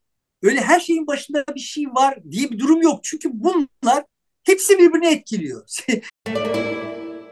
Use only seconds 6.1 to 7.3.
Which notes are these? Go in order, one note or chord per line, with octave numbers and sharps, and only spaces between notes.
A3
D5
A#3
E4